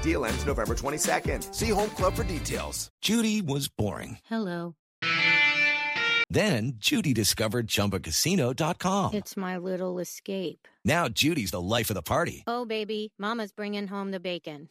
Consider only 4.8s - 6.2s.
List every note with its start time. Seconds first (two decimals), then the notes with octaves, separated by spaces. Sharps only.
5.03 E3
5.18 D4
5.98 A#4